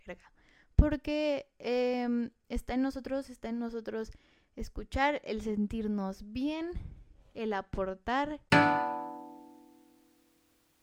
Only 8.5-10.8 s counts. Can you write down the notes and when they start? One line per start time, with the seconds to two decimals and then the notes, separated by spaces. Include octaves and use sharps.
8.52 B3 D4 E4 B4